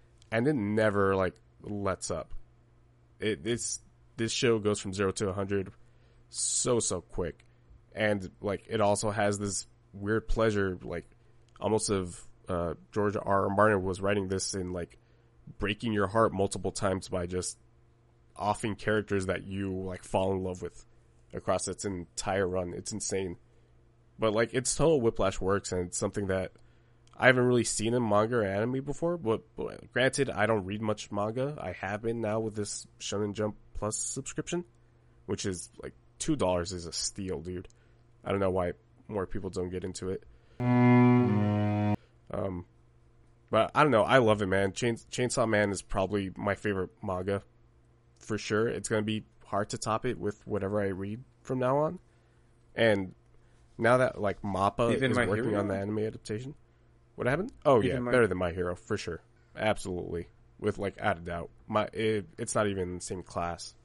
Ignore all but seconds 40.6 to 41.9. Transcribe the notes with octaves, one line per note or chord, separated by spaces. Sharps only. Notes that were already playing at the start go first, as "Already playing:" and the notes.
Already playing: B2
G#2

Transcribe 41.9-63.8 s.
Um, but I don't know. I love it, man. Chain, Chainsaw Man is probably my favorite manga for sure. It's to be hard to top it with whatever I read from now on. And now that like Mappa Even is working Hero? on the anime adaptation, what happened? Oh yeah, My- better than My Hero for sure. Absolutely, with like out of doubt. My it, it's not even in the same class.